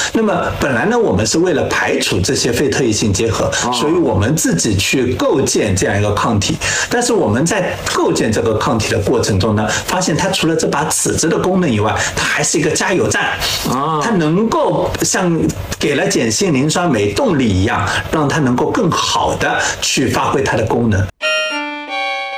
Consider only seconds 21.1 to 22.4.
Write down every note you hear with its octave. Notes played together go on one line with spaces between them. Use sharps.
D#5 F6
D4
C#5 G5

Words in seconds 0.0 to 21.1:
那么本来呢，我们是为了排除这些非特异性结合，所以我们自己去构建这样一个抗体。但是我们在构建这个抗体的过程中呢，发现它除了这把尺子的功能以外，它还是一个加油站啊，它能够像给了碱性磷酸酶动力一样，让它能够更好的去发挥它的功能。